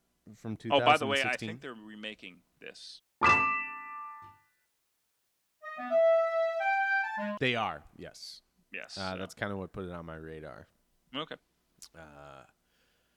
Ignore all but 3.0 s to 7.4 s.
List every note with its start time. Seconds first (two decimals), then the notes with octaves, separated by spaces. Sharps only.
3.21 A5 D6 B6 E7
5.63 D#5
5.78 B3
5.91 E5
6.60 G5
7.03 A5
7.18 G#3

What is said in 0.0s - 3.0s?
from 2016. oh, by the way, I think they're remaking this.